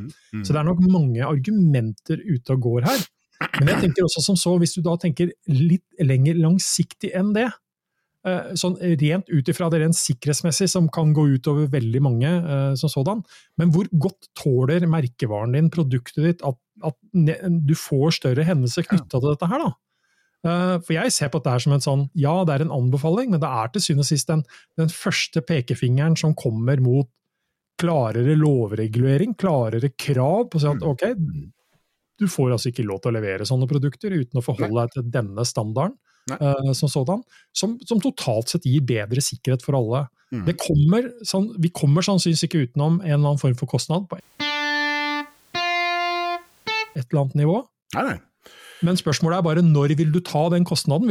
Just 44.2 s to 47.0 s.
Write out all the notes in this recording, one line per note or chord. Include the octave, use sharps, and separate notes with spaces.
D4
F4
A4